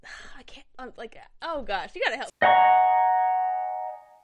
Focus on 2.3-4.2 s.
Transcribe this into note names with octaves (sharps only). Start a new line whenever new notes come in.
D#5 F#5 G#5 A#5 C#6